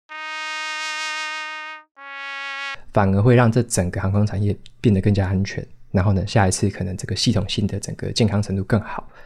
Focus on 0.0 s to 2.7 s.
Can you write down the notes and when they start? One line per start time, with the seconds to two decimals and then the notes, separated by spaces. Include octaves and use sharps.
0.12 D#4
1.99 C#4